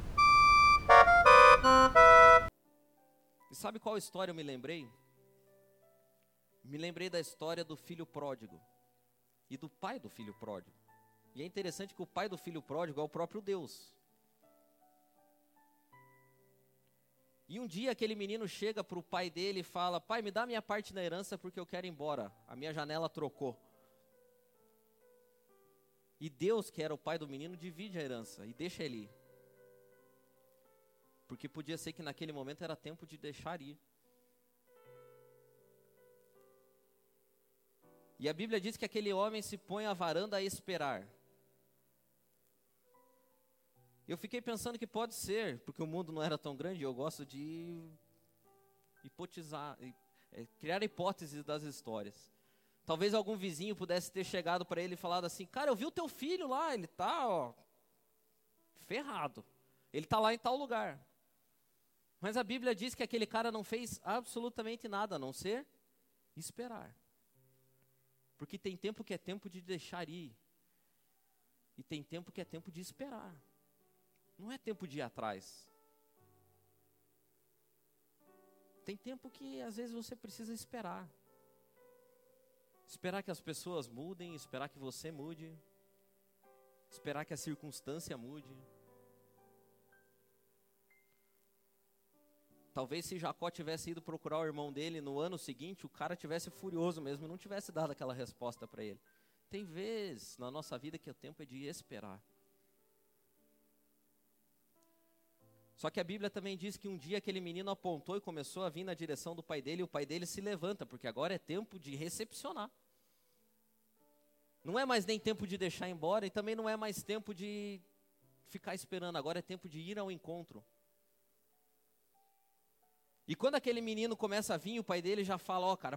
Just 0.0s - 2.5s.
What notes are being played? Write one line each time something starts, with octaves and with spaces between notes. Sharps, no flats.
D6
A#4 C#5 D5 F5 F#5
F5
B4 C5 D5 D#6
C4 F#6
B4 E5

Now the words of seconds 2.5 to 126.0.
E sabe qual história eu me lembrei? Me lembrei da história do filho pródigo e do pai do filho pródigo. E é interessante que o pai do filho pródigo é o próprio Deus. E um dia aquele menino chega para o pai dele e fala: Pai, me dá minha parte na herança porque eu quero ir embora. A minha janela trocou. E Deus, que era o pai do menino, divide a herança e deixa ele ir. Porque podia ser que naquele momento era tempo de deixar ir. E a Bíblia diz que aquele homem se põe à varanda a esperar. Eu fiquei pensando que pode ser, porque o mundo não era tão grande, eu gosto de hipotizar, é, criar hipóteses das histórias. Talvez algum vizinho pudesse ter chegado para ele e falado assim: Cara, eu vi o teu filho lá, ele tá, ferrado. Ele tá lá em tal lugar. Mas a Bíblia diz que aquele cara não fez absolutamente nada a não ser esperar. Porque tem tempo que é tempo de deixar ir. E tem tempo que é tempo de esperar. Não é tempo de ir atrás. Tem tempo que às vezes você precisa esperar. Esperar que as pessoas mudem, esperar que você mude, esperar que a circunstância mude. Talvez se Jacó tivesse ido procurar o irmão dele no ano seguinte, o cara tivesse furioso mesmo e não tivesse dado aquela resposta para ele. Tem vezes na nossa vida que o tempo é de esperar. Só que a Bíblia também diz que um dia aquele menino apontou e começou a vir na direção do pai dele, e o pai dele se levanta, porque agora é tempo de recepcionar. Não é mais nem tempo de deixar embora e também não é mais tempo de ficar esperando, agora é tempo de ir ao encontro. E quando aquele menino começa a vir, o pai dele já fala: Ó, oh, cara,